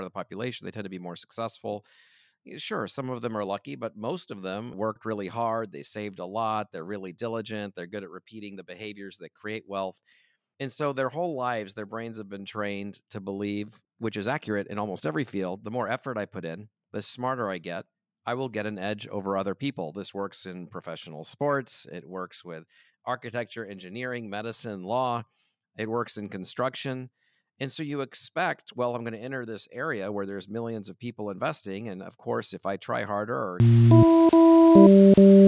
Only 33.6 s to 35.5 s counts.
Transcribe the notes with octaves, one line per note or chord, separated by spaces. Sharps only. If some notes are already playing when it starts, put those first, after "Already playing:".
Already playing: A#2
E4
E4
G3
G3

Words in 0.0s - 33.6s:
of the population. They tend to be more successful. Sure, some of them are lucky, but most of them worked really hard. They saved a lot. They're really diligent. They're good at repeating the behaviors that create wealth. And so their whole lives, their brains have been trained to believe, which is accurate in almost every field, the more effort I put in, the smarter I get, I will get an edge over other people. This works in professional sports, it works with architecture, engineering, medicine, law, it works in construction. And so you expect, well, I'm going to enter this area where there's millions of people investing. And of course, if I try harder or